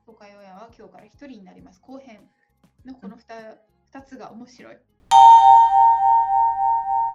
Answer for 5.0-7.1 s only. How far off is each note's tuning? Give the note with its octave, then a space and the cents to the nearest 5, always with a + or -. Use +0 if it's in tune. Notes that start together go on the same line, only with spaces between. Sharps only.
G5 +0 A#5 -30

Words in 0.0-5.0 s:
東海オンエアは今日から一人になります。後編 のこの 2, 二つが面白い。